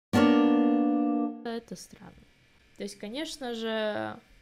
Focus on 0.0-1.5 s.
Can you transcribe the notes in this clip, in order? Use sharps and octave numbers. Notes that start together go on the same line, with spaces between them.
A#3 B3 D4 A#4 C#5